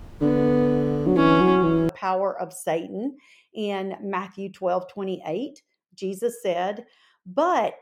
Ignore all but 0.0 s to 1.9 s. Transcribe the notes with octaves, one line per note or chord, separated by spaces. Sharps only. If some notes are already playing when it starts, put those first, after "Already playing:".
D3 B3
F#3
E3 C#4
F#3
E3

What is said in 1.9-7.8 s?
power of Satan in Matthew 12 28, Jesus said, But